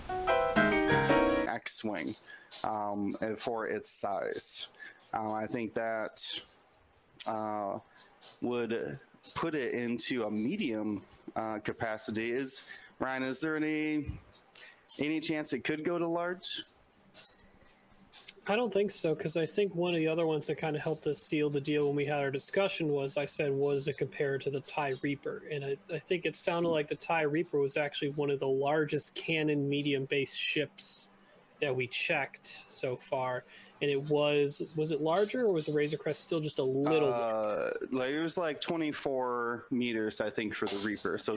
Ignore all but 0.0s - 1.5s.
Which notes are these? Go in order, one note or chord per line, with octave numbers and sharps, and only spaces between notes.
F#4
B4 C5 E5 G5 E6
D#2 G#3 E5 G6
D#4 G4 C#7
C#2 A#4 G#6
B3 C#4 D#4 E4 A#4